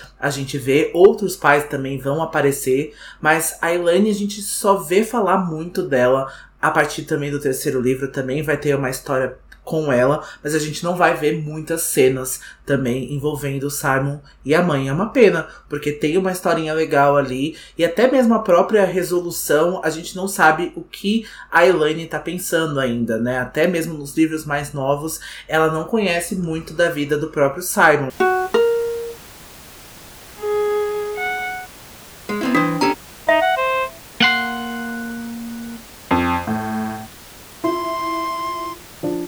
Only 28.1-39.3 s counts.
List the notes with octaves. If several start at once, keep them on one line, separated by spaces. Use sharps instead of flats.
F#4
A#4
G#4
F#5
G#3
B3 C4 E4
E3 D4 C5
C#4 G4 A4 A#5
D#4 E5
F#5
C5
A#3 F#5 C6
F2
A2
E4 F4 C6
F3 D4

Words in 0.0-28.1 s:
A gente vê. Outros pais também vão aparecer. Mas a Elaine a gente só vê falar muito dela a partir também do terceiro livro também vai ter uma história com ela, mas a gente não vai ver muitas cenas também envolvendo Simon e a mãe. É uma pena, porque tem uma historinha legal ali e até mesmo a própria resolução, a gente não sabe o que a Elaine tá pensando ainda, né? Até mesmo nos livros mais novos, ela não conhece muito da vida do próprio Simon,